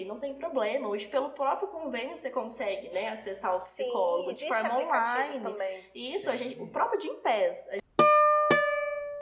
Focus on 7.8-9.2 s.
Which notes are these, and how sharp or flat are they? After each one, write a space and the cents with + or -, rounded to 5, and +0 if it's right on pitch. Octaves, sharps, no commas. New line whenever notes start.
D5 +40
D5 -20